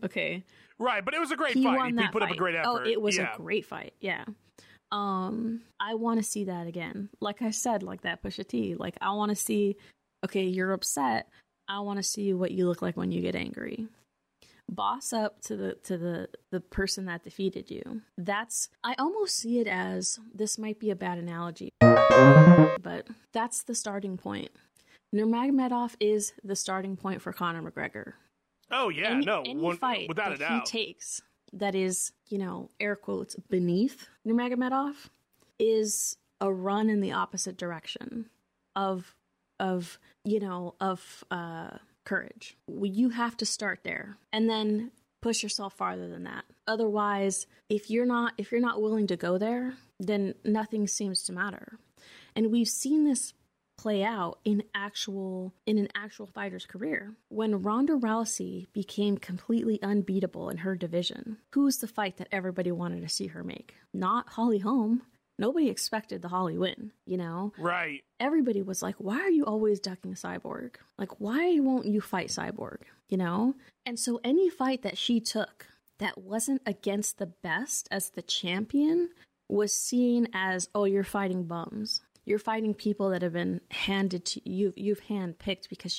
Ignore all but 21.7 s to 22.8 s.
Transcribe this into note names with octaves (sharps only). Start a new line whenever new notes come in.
A#2 D#5
C#5
A#2 C5
C3
C#3
D#3
F3
D#3